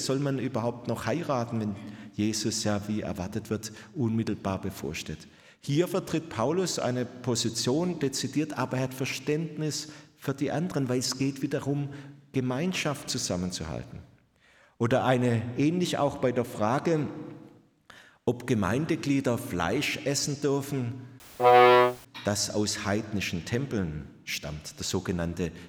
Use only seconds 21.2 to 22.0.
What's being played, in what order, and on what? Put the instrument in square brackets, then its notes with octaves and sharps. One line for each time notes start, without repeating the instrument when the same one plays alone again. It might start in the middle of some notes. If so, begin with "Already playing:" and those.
[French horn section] B2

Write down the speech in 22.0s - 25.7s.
das aus heidnischen Tempeln stammt, das sogenannte